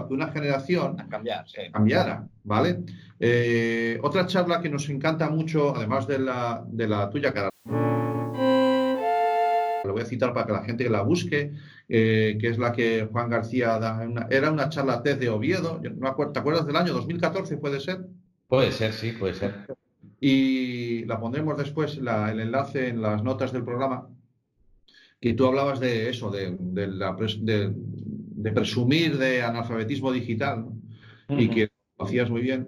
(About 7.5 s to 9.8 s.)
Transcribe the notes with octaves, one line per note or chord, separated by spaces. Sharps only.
A#2 D3 C#4
C4 B5
A4 F5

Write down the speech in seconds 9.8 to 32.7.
lo voy a citar para que la gente la busque, eh, que es la que Juan García da, una, era una charla TED de Oviedo, ¿te acuerdas del año 2014, puede ser? Puede ser, sí, puede ser. Y la pondremos después, la, el enlace en las notas del programa, que tú hablabas de eso, de, de la... De, de presumir de analfabetismo digital ¿no? uh -huh. y que lo hacías muy bien.